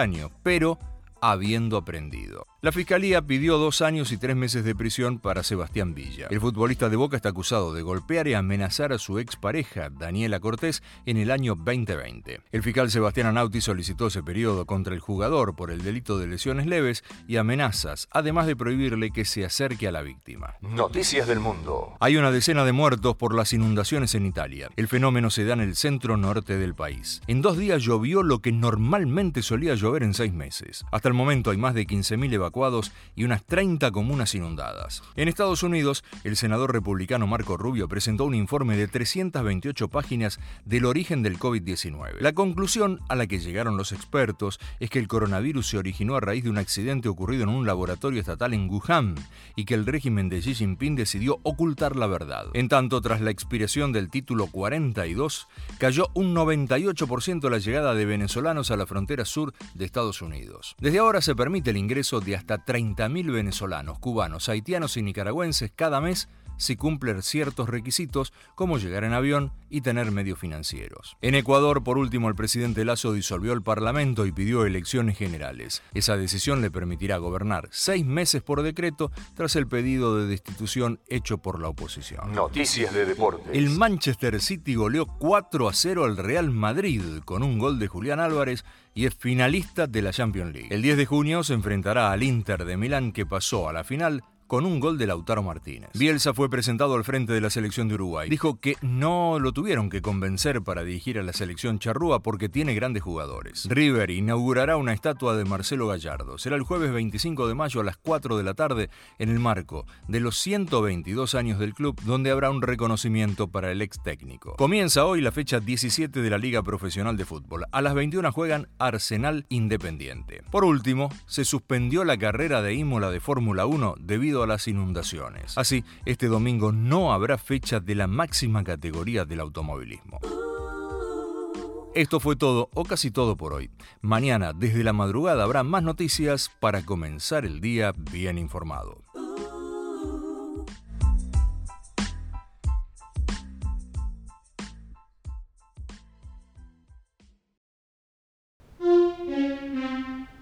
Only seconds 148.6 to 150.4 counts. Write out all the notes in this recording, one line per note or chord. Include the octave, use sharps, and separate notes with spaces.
F4
C#4
C4